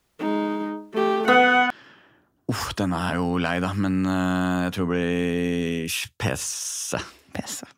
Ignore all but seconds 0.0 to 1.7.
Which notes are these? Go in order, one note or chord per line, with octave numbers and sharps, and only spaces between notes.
G#3 D#4
A3 G4
B3 F#5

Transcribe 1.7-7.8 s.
Uff, den er jo lei, da, men eh, jeg tror det blir PC. PC.